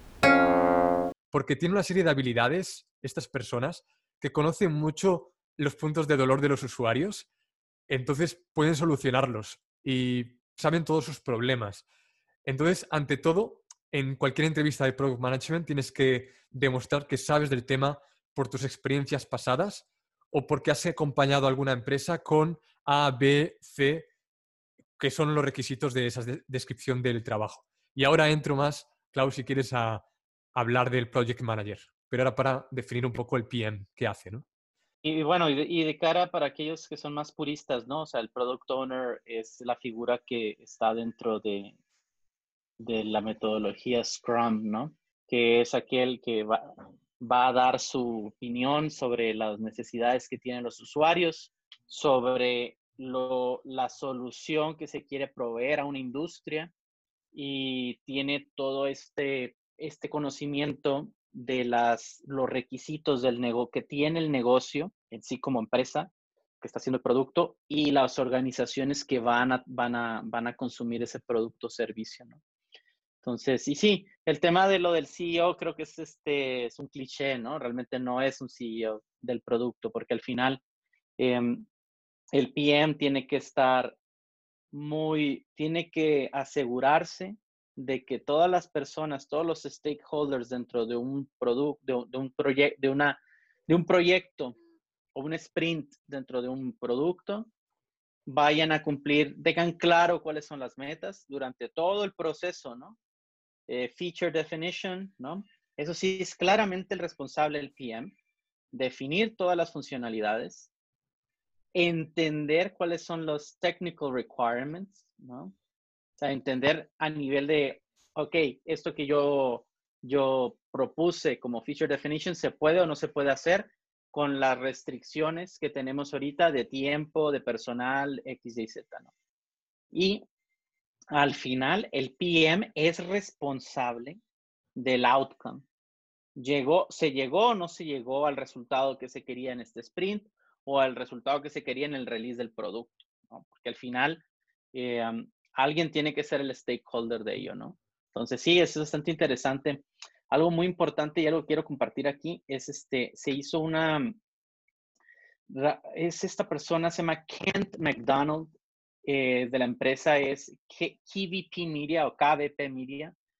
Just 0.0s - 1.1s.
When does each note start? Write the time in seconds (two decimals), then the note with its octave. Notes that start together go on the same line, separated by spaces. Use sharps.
0.23 F2 C#4 F5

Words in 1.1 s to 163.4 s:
porque tienen una serie de habilidades, estas personas, que conocen mucho los puntos de dolor de los usuarios, entonces pueden solucionarlos y saben todos sus problemas. Entonces, ante todo, en cualquier entrevista de Product Management tienes que demostrar que sabes del tema por tus experiencias pasadas o porque has acompañado a alguna empresa con A, B, C, que son los requisitos de esa descripción del trabajo. Y ahora entro más, Klaus, si quieres, hablar del Project Manager, pero ahora para definir un poco el PM que hace, ¿no? Y bueno, y de, y de, cara para aquellos que son más puristas, ¿no? O sea, el Product Owner es la figura que está dentro de, de la metodología Scrum, ¿no? Que es aquel que va, a dar su opinión sobre las necesidades que tienen los usuarios, sobre la solución que se quiere proveer a una industria y tiene todo este, este conocimiento de las, los requisitos del negocio que tiene el negocio en sí como empresa que está haciendo el producto y las organizaciones que van a, van a, van a consumir ese producto o servicio. Entonces, y sí, el tema de lo del CEO creo que es, este, es un cliché, ¿no? Realmente no es un CEO del producto, porque al final em, el PM tiene que estar muy, tiene que asegurarse de que todas las personas, todos los stakeholders dentro de un producto, de, un proyecto, de una, de un proyecto o un sprint dentro de un producto, vayan a cumplir, tengan claro cuáles son las metas durante todo el proceso, ¿no? Eh, feature definition, ¿no? Eso sí es claramente el responsable del PM, definir todas las funcionalidades, entender cuáles son los technical requirements, ¿no? O sea, entender a nivel de, ok, esto que yo, yo propuse como feature definition, ¿se puede o no se puede hacer con las restricciones que tenemos ahorita de tiempo, de personal, X, Y, Z, ¿no? Y al final el PM es responsable del outcome. llegó, se llegó o no se llegó al resultado que se quería en este sprint o al resultado que se quería en el release del producto, ¿no? Porque al final eh, alguien tiene que ser el stakeholder de ello, ¿no? Entonces, sí, es bastante interesante. Algo muy importante y algo que quiero compartir aquí es este, se hizo una, es esta persona, se llama Kent McDonald, eh, de la empresa es KVP Media o KVP Media.